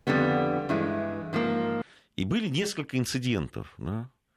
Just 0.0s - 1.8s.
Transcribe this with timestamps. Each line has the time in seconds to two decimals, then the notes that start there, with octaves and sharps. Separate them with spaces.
0.07 F2 D3 G3 B3
0.69 G2 E3 G#3
1.33 G#2 F3 A#3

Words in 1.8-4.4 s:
и были несколько инцидентов. Да?